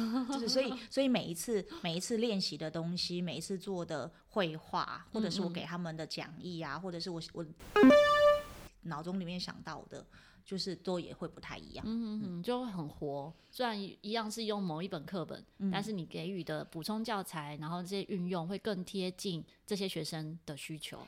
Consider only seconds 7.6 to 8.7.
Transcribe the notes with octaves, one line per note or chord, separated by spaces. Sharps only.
G#4
C4
D5